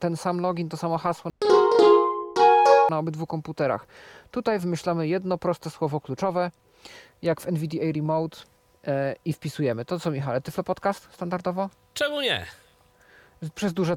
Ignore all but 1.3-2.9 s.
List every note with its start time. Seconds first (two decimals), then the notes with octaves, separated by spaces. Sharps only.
1.42 G#4
1.49 F#4 A#4 C6
1.72 A#4
1.79 F4 G#4
2.36 F#4 A#4 G#5
2.65 A#4 C#5